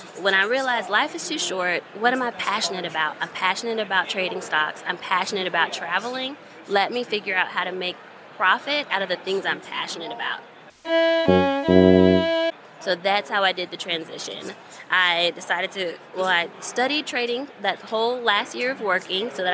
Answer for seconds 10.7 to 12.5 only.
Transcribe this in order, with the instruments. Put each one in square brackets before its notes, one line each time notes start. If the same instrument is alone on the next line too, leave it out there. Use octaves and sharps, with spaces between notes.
[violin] E4
[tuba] F#2 [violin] C#4
[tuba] F#2 [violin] E4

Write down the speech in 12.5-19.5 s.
So that's how I did the transition. I decided to, well, I studied trading that whole last year of working so that